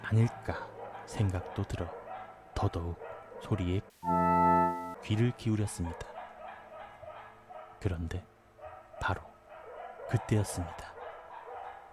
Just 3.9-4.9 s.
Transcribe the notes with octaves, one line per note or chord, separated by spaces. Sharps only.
F2 F4 E5 A5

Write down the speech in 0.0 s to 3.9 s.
아닐까 생각도 들어 더더욱 소리에